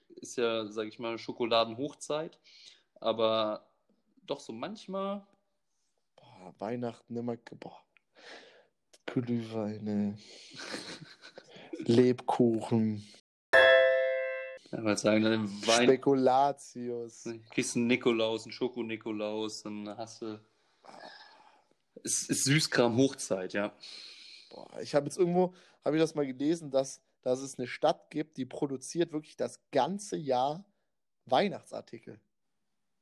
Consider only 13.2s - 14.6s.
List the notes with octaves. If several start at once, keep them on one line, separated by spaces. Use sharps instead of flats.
C5 E5 G#6 A6